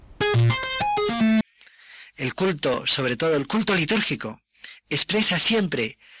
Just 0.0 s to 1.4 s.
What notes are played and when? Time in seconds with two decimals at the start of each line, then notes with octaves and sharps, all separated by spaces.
0.21 G#4
0.34 A#2
0.50 C5
0.64 C5
0.82 G#5
0.98 G#4
1.09 A#3
1.21 A3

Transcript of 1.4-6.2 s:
El culto, sobre todo el culto litúrgico, expresa siempre